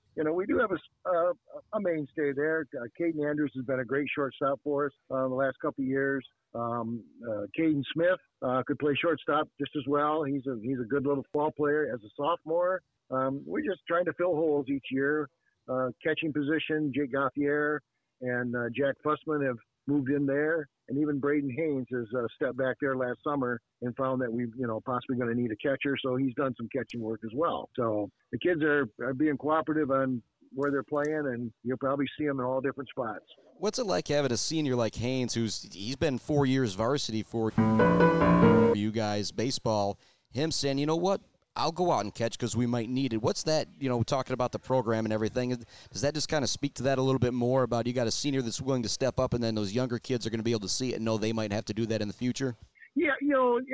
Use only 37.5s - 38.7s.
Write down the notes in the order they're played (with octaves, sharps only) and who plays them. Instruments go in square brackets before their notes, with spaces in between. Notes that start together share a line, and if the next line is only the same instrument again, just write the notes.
[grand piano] A2
A#1 B4
E3 B4
A#1
A2 A#4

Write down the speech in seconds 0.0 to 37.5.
You know, we do have a, a mainstay there. Uh, Caden Andrews has been a great shortstop for us uh, the last couple of years. Um, uh, Caden Smith uh, could play shortstop just as well. He's a he's a good little ball player as a sophomore. Um, we're just trying to fill holes each year. Uh, catching position, Jake Gauthier and uh, Jack Fussman have moved in there, and even Braden Haynes has uh, stepped back there last summer and found that we, you know, possibly going to need a catcher, so he's done some catching work as well. So the kids are, are being cooperative on where they're playing, and you'll probably see them in all different spots. What's it like having a senior like Haynes, who's he's been four years varsity for